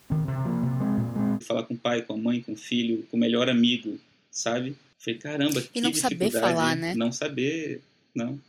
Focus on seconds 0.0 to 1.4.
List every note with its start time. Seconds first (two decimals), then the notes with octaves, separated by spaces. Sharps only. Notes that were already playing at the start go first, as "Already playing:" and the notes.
0.10 D#3 C4
0.28 C3
0.45 F3 A#3
0.63 C3
0.80 G#3 C4
0.97 A#2
1.16 G#3 C4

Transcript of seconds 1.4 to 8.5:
falar com o pai, com a mãe, com o filho, com o melhor amigo, sabe? Falei, caramba, que E não saber falar, né? Não saber, não.